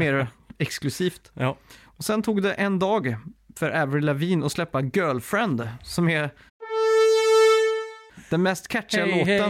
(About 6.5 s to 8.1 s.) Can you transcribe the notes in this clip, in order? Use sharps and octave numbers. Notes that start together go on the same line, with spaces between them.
A4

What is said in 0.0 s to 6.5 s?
mer exklusivt. Ja. Och sen tog det en dag för Avril Lavigne att släppa Girlfriend, som är